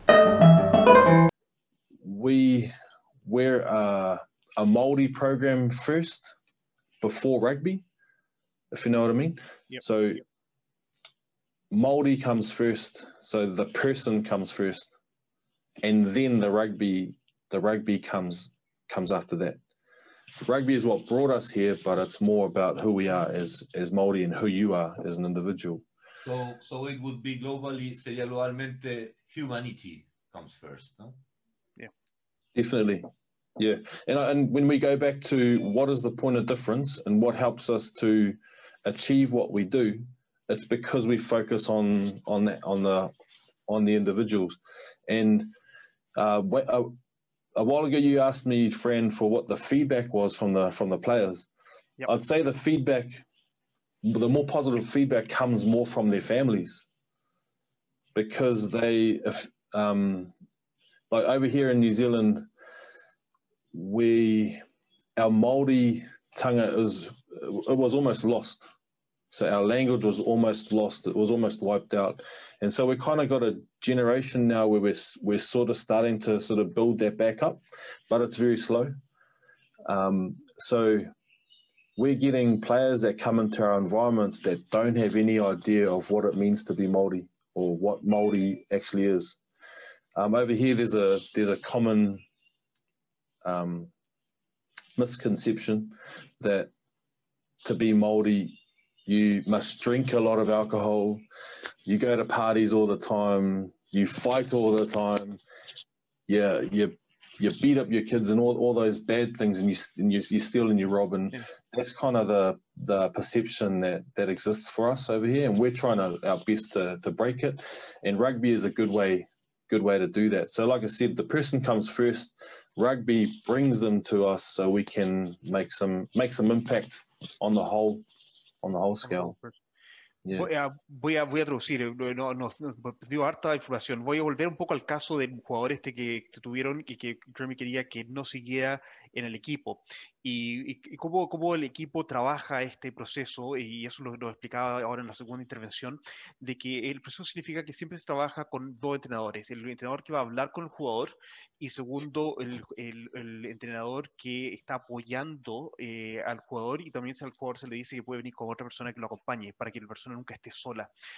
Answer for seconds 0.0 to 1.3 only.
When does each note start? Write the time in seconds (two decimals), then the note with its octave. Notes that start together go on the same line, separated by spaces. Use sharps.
0.09 A3 D#5
0.26 G2
0.41 E3 E5
0.57 G2
0.73 A3 E5
0.87 B4
0.89 G2
0.95 C5
1.06 E3